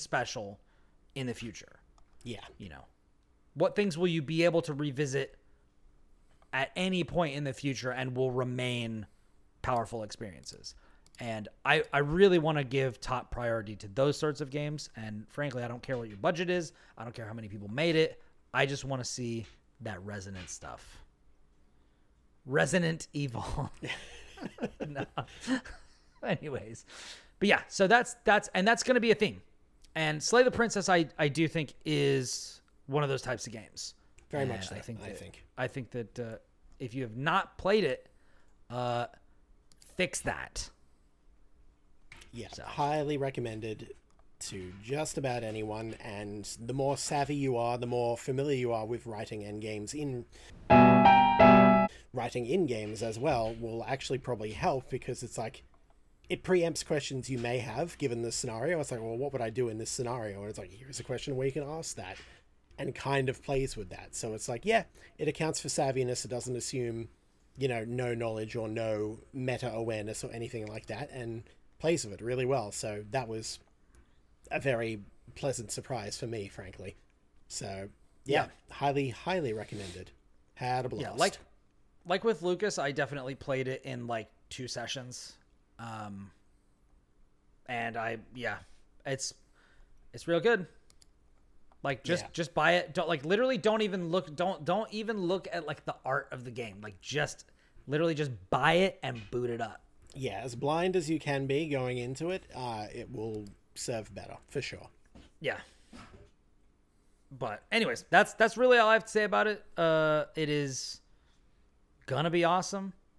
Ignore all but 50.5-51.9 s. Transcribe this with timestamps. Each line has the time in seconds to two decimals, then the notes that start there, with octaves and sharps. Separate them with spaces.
50.70 B2 G3 E5 G#5
51.05 G5 A#5
51.39 B2 G3 E5 G#5